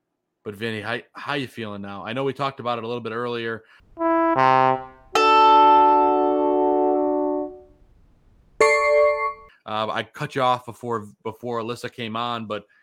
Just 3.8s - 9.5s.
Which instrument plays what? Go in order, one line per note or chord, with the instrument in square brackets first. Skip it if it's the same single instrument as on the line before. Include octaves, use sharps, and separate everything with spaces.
[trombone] E4
C3
[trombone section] D4 F#4 [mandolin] A4
[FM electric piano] A4 D5 C#6 C7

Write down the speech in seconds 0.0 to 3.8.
But Vinny, how how you feeling now? I know we talked about it a little bit earlier.